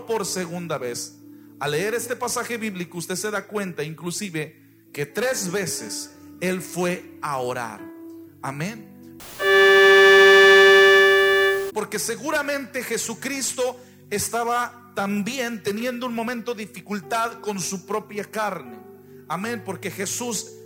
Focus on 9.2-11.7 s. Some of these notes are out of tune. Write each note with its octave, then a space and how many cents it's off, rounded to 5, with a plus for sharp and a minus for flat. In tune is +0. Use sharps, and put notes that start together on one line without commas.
G4 +0 D5 -20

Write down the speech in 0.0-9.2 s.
por segunda vez. Al leer este pasaje bíblico usted se da cuenta inclusive que tres veces Él fue a orar. Amén.